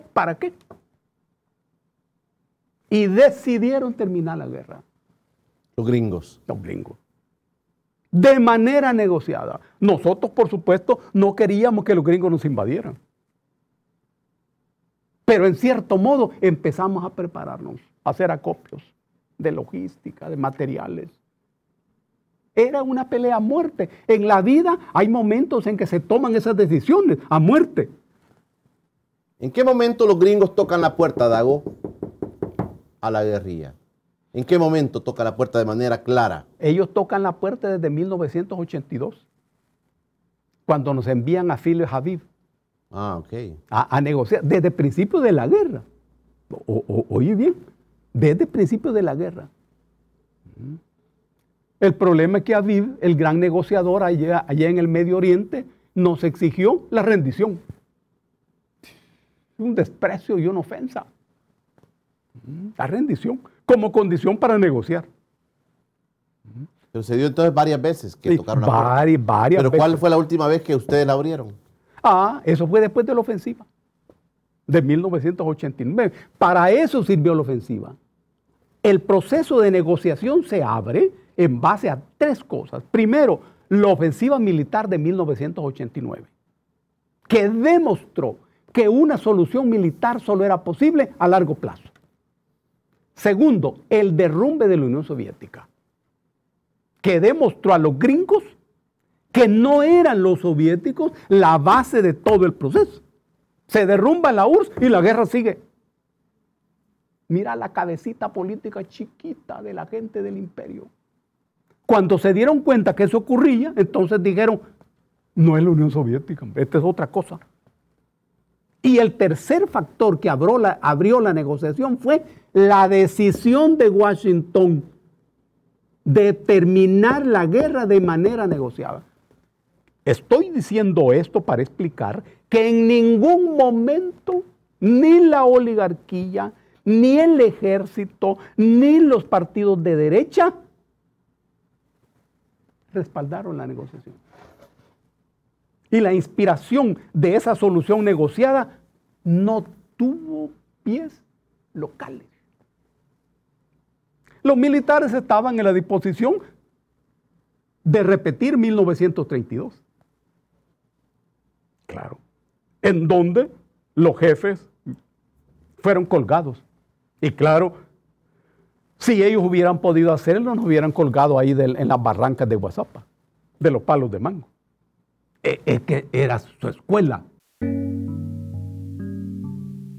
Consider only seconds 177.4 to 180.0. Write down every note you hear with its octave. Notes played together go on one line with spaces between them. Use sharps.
G2 A#3 C#4
D#3
G2
G3
C#3